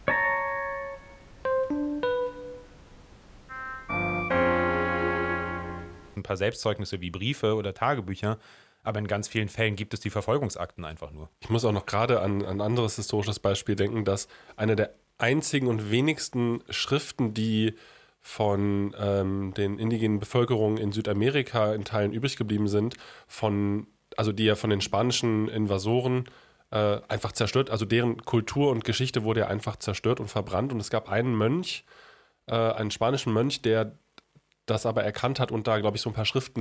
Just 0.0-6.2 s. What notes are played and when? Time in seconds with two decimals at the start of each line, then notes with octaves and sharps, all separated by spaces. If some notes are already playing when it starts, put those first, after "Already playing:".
0.08 C#5 A5 A#5
1.45 C5
1.70 D4
2.03 B4
3.50 C4
3.89 G1 F3 D6
4.30 F2 C#4 D4 F4 G#4 C5